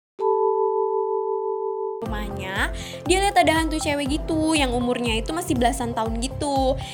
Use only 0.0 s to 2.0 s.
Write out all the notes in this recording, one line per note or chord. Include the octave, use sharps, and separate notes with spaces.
G4 A4 A5 B5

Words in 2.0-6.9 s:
rumahnya, dia lihat ada hantu cewek gitu yang umurnya itu masih belasan tahun gitu.